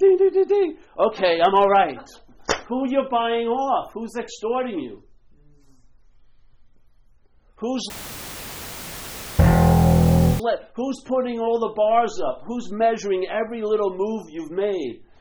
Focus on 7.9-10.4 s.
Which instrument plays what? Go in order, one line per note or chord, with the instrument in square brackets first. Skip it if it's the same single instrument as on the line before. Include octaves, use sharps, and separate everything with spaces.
[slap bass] E1